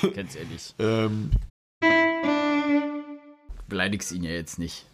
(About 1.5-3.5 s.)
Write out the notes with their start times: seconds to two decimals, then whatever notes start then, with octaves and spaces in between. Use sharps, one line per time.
1.82 E4
2.23 D4